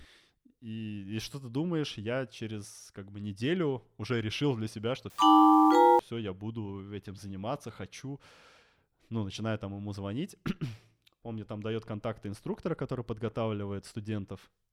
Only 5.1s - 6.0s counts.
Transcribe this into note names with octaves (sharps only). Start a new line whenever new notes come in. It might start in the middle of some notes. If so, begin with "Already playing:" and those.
D#4 G5 A5 B5 D6
F4 B4 G#5 A#5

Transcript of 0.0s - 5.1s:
И, и что ты думаешь, я через как бы неделю уже решил для себя, что